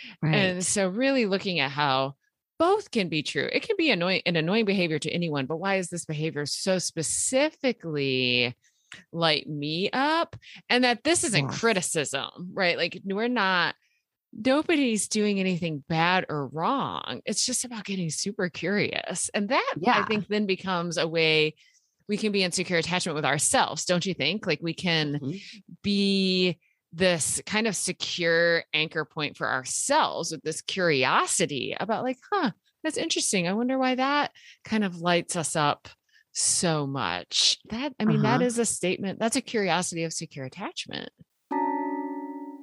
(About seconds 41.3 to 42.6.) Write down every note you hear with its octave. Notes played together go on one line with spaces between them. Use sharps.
C#4 D4 F#4 A5 A#5 B6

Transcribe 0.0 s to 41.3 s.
right. and so really looking at how both can be true it can be annoying an annoying behavior to anyone but why is this behavior so specifically light me up and that this isn't criticism right like we're not nobody's doing anything bad or wrong. It's just about getting super curious. And that yeah. I think then becomes a way we can be in secure attachment with ourselves, don't you think? Like we can mm-hmm. be this kind of secure anchor point for ourselves with this curiosity about like, huh, that's interesting. I wonder why that kind of lights us up so much. That I mean, uh-huh. that is a statement. That's a curiosity of secure attachment.